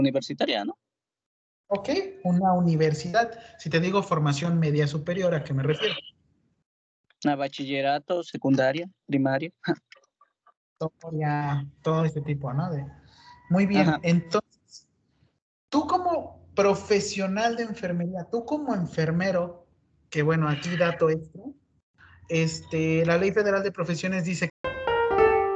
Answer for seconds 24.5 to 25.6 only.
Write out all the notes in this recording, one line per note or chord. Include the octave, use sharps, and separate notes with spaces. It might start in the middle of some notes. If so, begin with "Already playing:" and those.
C5
A#4
G4
A4
G4